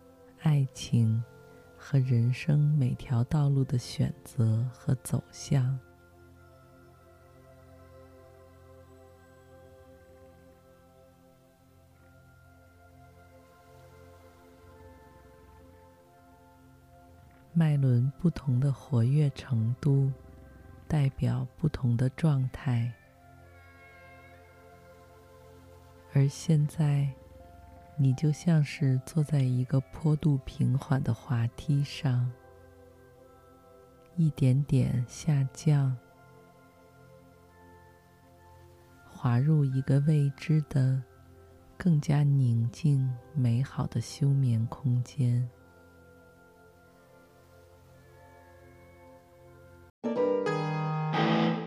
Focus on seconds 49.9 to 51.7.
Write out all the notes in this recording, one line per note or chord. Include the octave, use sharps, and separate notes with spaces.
A#3 A4 D5
G2 A#4 B4
D#3 G#4 G#6
E2 A2 A4 G5 G#5